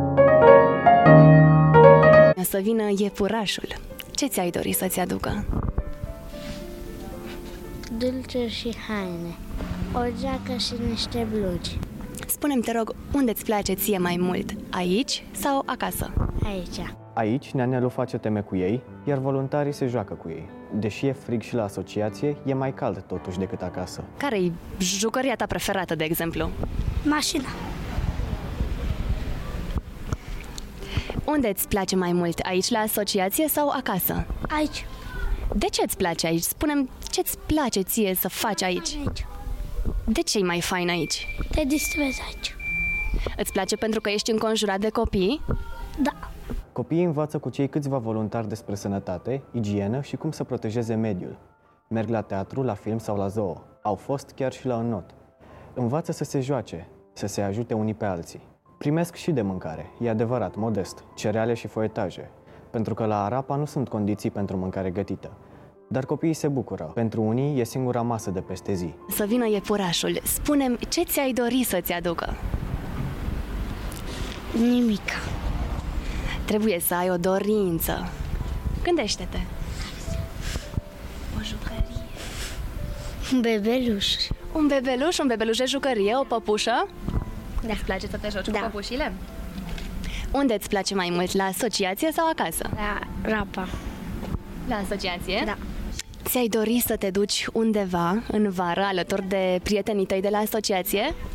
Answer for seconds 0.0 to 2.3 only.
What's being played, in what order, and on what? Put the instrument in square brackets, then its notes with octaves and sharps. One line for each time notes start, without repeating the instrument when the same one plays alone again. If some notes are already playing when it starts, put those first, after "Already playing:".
Already playing: [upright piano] F2 C#3 C#4
C#5
D#5
A#4
C#5
F5
D#2 D#3 C#4 D#5
A#4
C#5
D#5
D#5